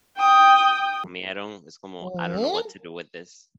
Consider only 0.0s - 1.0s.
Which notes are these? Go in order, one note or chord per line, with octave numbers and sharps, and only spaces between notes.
G5 D#6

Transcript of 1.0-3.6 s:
comieron. Es como, I don't know what to do with this.